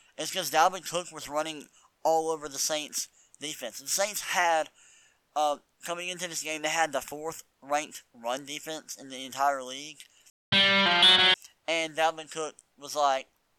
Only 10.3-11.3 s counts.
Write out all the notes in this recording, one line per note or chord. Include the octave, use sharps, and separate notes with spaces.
G3
F3
F#3
F#3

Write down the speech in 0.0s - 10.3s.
is because Dalvin Cook was running all over the Saints defense. The Saints had, uh, coming into this game, they had the fourth ranked run defense in the entire league,